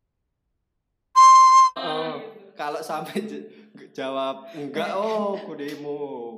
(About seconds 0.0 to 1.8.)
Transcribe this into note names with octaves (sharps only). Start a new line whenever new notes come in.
C6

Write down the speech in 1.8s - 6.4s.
gitu. Kalau sampai jawab enggak, oh kudemu.